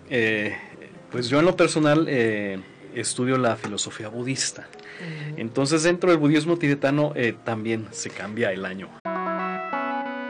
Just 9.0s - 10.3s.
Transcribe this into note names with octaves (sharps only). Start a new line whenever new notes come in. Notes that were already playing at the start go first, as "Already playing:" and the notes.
F#3 E4
F#4
E4
F#4 E5
B3 C#4
B3